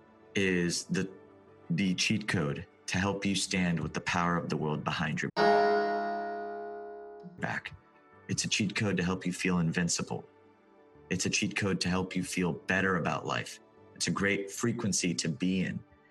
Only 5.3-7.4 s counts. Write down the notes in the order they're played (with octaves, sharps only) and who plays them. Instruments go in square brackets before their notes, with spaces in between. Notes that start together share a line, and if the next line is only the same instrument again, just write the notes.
[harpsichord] C#2 C#3 G#3 D#4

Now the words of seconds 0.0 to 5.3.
is the the cheat code to help you stand with the power of the world behind your